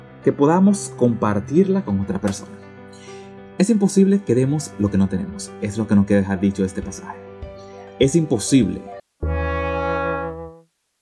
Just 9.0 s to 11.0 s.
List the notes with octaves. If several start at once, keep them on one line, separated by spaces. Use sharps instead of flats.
D#2 E3 C#4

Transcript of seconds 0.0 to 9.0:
que podamos compartirla con otra persona. Es imposible que demos lo que no tenemos, es lo que nos quiere dejar dicho este pasaje. Es imposible